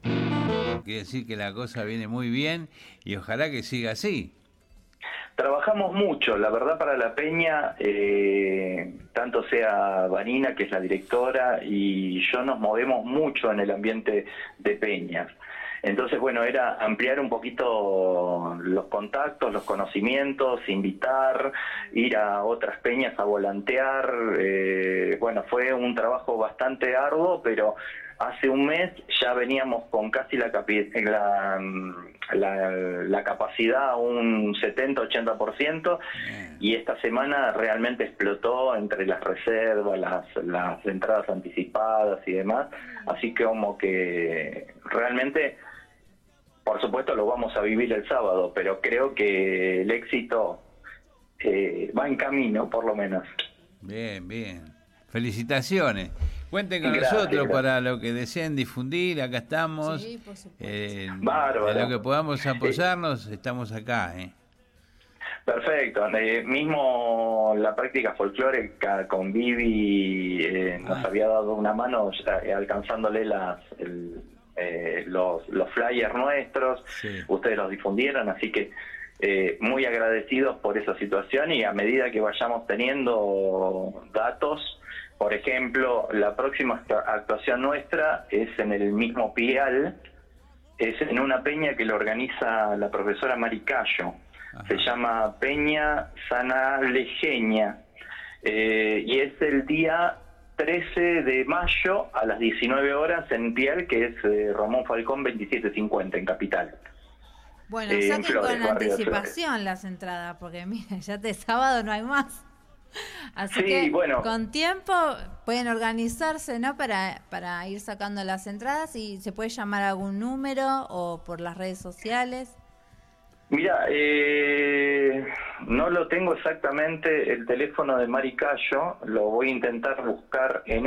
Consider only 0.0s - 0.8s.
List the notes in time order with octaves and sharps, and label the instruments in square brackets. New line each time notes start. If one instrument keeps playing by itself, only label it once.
[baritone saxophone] F#2 [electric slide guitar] A#2 E3
[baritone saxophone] D4
[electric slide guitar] E2 B4 [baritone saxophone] A3
[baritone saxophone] A#2